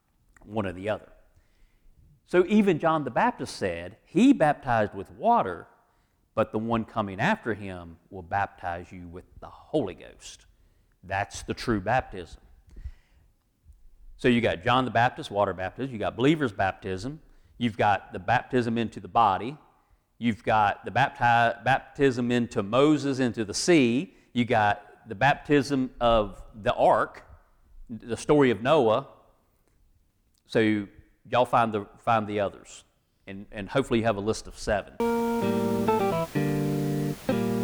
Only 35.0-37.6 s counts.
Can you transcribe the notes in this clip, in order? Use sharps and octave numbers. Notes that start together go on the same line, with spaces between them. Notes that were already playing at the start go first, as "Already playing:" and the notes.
Already playing: A#3 A#4
A2 G3 A#3
A3 A4
G3 G4
E3 E4
D3 G3 A#3
A#2 G3 A#3 C4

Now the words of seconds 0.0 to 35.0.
one or the other. So even John the Baptist said, He baptized with water, but the one coming after him will baptize you with the Holy Ghost. That's the true baptism. So you got John the Baptist, water baptism. You got believers' baptism. You've got the baptism into the body. You've got the bapti- baptism into Moses into the sea. You got the baptism of the ark, the story of Noah. So y'all find the, find the others, and, and hopefully you have a list of seven.